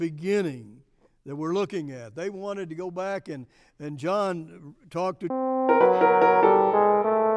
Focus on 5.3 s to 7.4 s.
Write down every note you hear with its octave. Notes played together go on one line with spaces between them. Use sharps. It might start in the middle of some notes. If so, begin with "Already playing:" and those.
Already playing: C4
A#4
F#3 B4
A#4
A#4
G3 A4
G#3
A3